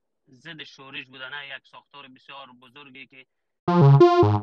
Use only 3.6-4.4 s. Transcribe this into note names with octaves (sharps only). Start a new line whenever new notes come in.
F3
C#3
F4
G#2